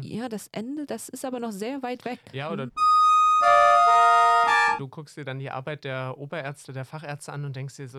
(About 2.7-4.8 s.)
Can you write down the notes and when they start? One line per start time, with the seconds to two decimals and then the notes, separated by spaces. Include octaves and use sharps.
2.77 D#6
3.42 D5 F5 D#6
3.87 A#4
4.47 G#5 A5 D6